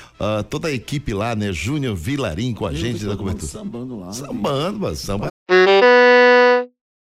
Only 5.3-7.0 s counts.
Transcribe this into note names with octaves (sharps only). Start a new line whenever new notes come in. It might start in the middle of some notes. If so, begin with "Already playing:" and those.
F#3
G3
B3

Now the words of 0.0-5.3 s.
ah, toda a equipe lá, né? Júnior Vilarim com a gente da Todo mundo cobertura. Sambando lá. Sambando, mas samba.